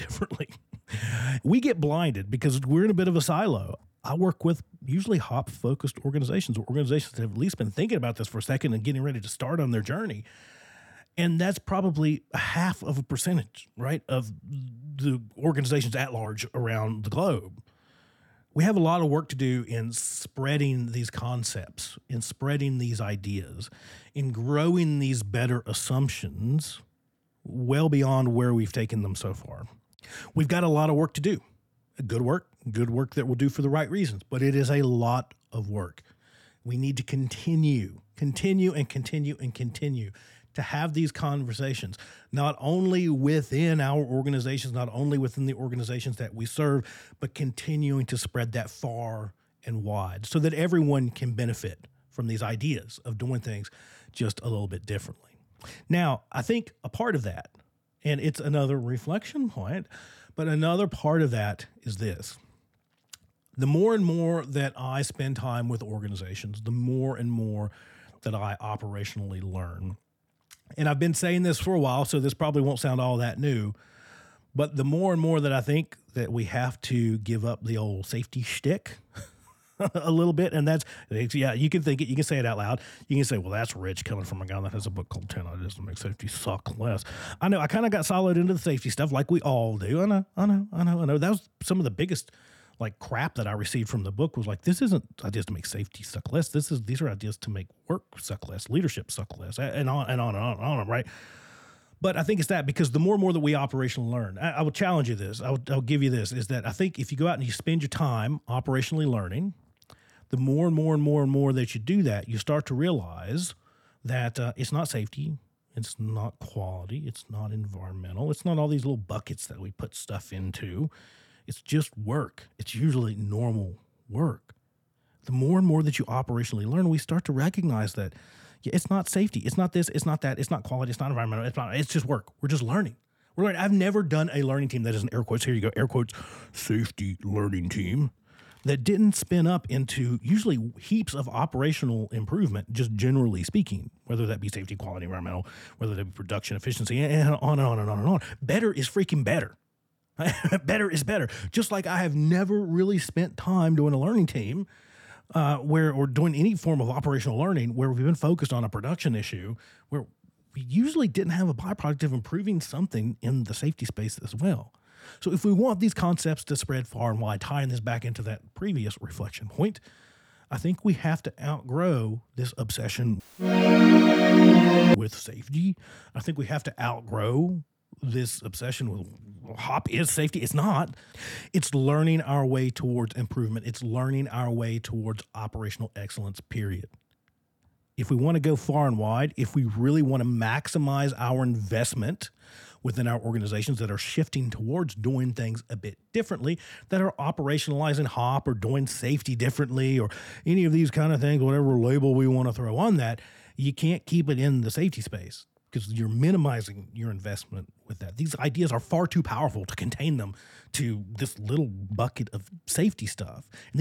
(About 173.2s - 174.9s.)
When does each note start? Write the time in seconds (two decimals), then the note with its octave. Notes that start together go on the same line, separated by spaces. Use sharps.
173.38 F#3 A#3 D#4 A#4 D#5
174.45 F3 A#3 F4 C5